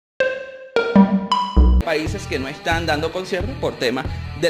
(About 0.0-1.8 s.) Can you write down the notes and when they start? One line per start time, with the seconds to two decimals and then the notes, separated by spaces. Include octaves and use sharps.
0.20 C5
0.76 A#4
0.96 G3
1.32 B5
1.57 B1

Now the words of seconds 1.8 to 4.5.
países que no están dando conciertos por tema de